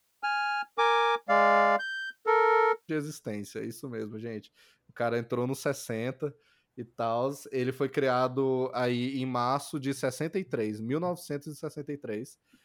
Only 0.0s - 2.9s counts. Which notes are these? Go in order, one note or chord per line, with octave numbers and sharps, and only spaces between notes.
G#5 F6
A#4 G#5 D6
G#3 D5 F5
G6
A4 A#4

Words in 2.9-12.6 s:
de existência. Isso mesmo, gente. O cara entrou nos 60 e tal. Ele foi criado aí em março de 63, 1963,